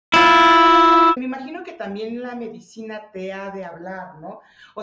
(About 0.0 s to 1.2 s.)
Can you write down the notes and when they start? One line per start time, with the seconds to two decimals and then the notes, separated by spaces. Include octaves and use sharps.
0.14 E4 F4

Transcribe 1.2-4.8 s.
me imagino que también la medicina te ha de hablar, ¿no? O